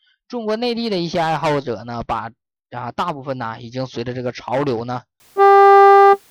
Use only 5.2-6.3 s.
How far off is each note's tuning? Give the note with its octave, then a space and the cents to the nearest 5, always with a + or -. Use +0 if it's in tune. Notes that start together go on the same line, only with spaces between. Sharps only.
G4 +20